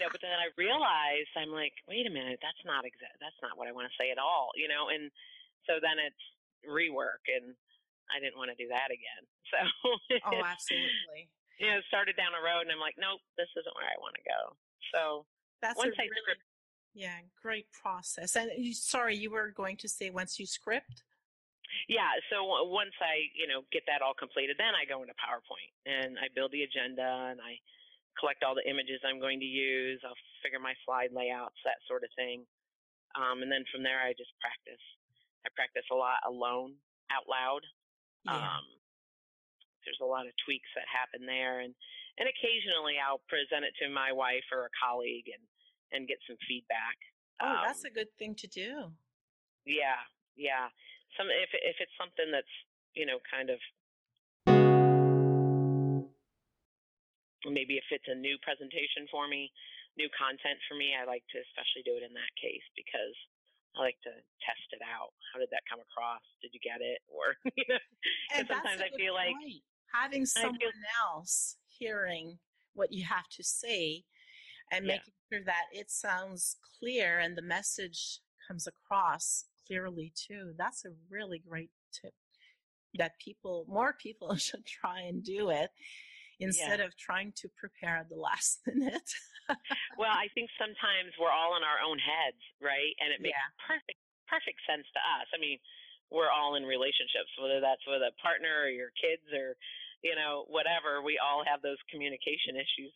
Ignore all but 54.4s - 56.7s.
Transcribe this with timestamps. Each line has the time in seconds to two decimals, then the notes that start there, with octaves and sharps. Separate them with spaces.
54.47 C#3 G#3 B3 F#4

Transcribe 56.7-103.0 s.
maybe if it's a new presentation for me, new content for me, I like to especially do it in that case because I like to test it out. How did that come across? Did you get it? Or you know, and sometimes I feel point. like having someone feel, else hearing what you have to say and yeah. making sure that it sounds clear and the message comes across clearly too. That's a really great tip that people, more people should try and do it instead yeah. of trying to prepare at the last minute. well, I think sometimes we're all in our own heads, right? And it makes yeah. perfect perfect sense to us. I mean, we're all in relationships, whether that's with a partner or your kids or you know whatever. We all have those communication issues